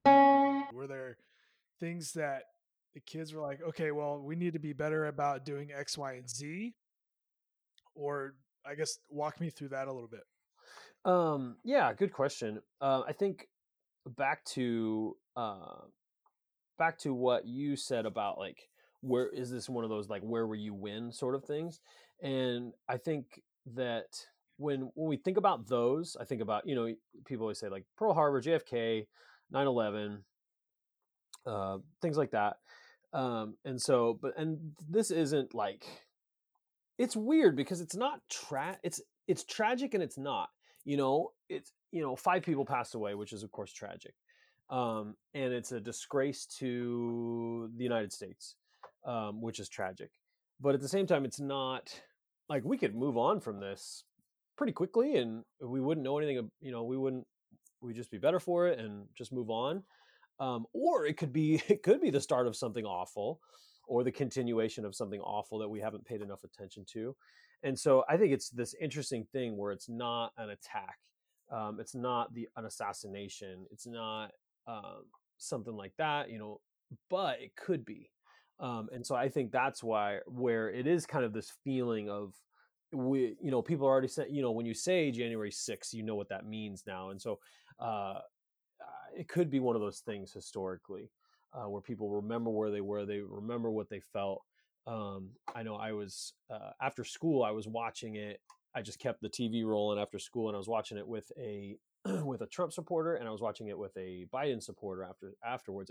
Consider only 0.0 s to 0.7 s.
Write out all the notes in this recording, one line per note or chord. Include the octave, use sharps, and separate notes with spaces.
C#4